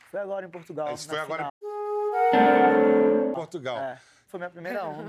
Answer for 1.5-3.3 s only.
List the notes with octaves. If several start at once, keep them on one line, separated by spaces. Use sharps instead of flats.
G#4
A#4 F#5
A3 C4 D4
C#5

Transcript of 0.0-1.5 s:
Foi agora em Portugal. Esse foi agora final.